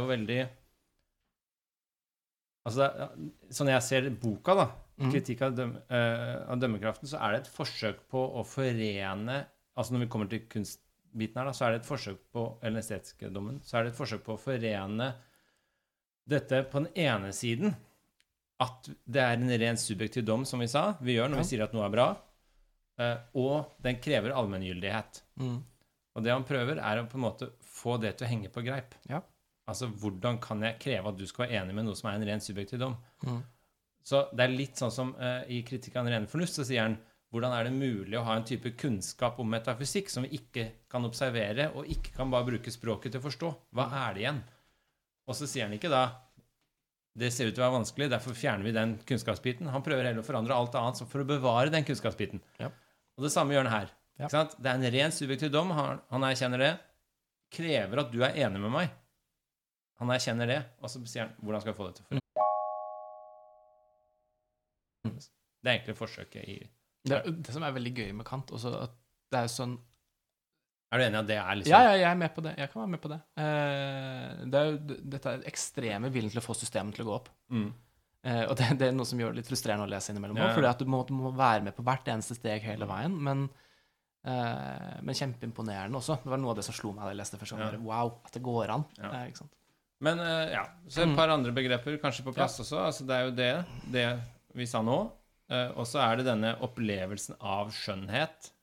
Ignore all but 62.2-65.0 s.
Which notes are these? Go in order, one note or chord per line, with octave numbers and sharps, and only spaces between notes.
D#5 F#5 G#5 C#6